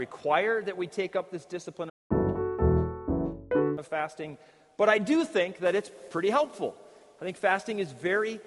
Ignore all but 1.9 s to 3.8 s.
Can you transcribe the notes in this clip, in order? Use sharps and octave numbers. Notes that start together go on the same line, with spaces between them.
G1 F#2 C#3 E3 F#4 A4
F#4 A4
E1 E2 B2 F#4 A4
F#1 F#2 E3
B4
D3 F#4 A4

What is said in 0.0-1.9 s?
require that we take up this discipline